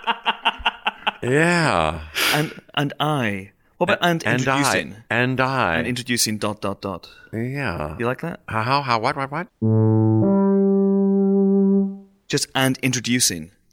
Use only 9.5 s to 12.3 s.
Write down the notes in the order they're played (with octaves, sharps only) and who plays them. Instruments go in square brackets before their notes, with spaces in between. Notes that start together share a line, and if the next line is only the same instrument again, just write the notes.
[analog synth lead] A2
G3